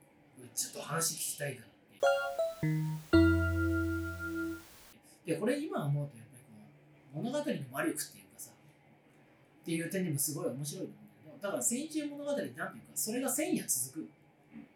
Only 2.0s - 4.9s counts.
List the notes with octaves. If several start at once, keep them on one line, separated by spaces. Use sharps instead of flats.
C#5 F5 G5 F6
E5
D#3
F2 E4 F6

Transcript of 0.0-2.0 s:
ちょっと話聞きたいからっ